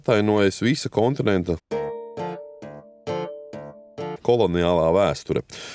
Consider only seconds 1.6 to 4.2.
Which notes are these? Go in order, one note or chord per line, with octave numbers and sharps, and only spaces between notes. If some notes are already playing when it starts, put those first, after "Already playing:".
D2 A#4
D3 F3
D2
D3 F3
D2
D3 F3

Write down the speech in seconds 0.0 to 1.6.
atainojas visa kontinenta